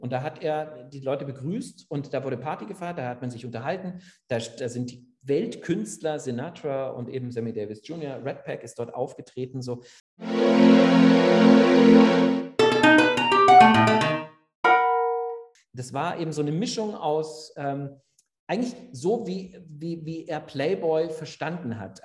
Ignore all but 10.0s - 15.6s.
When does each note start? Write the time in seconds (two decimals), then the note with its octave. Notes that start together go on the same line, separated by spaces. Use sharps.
10.17 F3 A3 C4 A#4 B4 C#5
12.59 A4
12.72 A4
12.83 D#4
12.98 B4
13.17 A#5
13.32 G4
13.48 F#5
13.60 A3
13.74 A2
13.87 A3
14.01 D#3
14.64 A#4 F#5 B5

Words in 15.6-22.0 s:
das war eben so eine Mischung aus ähm, eigentlich so, wie, wie, wie er Playboy verstanden hat.